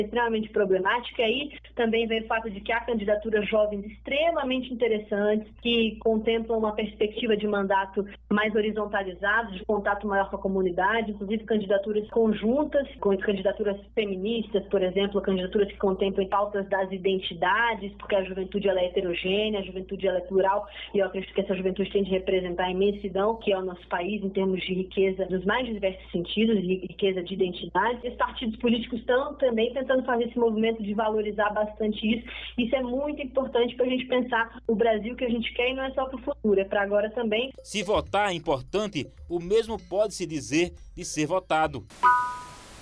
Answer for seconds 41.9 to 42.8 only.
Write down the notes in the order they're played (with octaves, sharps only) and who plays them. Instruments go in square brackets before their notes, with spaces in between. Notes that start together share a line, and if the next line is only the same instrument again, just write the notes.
[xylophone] B5 D#6 F#6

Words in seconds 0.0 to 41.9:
é extremamente problemático. E aí também vem o fato de que há candidaturas jovens extremamente interessantes, que contemplam uma perspectiva de mandato mais horizontalizado, de contato maior com a comunidade, inclusive candidaturas conjuntas, com candidaturas feministas, por exemplo, candidaturas que contemplam pautas das identidades, porque a juventude ela é heterogênea, a juventude ela é plural, e eu acredito que essa juventude tem de representar a imensidão que é o nosso país em termos de riqueza nos mais diversos sentidos, riqueza de identidade. Os partidos políticos estão também tentando fazer esse movimento de valorizar bastante isso. Isso é muito importante para a gente gente pensar o Brasil que a gente quer e não é só para o futuro, é para agora também. Se votar é importante, o mesmo pode se dizer de ser votado.